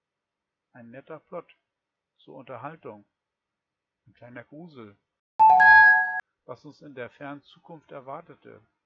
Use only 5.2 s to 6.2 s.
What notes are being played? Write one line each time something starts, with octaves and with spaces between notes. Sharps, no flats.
A5
F#5
G#6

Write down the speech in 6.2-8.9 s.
was uns in der fernen Zukunft erwartete,